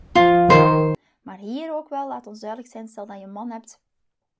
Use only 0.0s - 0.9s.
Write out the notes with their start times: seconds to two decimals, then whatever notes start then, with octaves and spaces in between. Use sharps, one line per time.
0.15 F3 F4
0.50 D#3 C5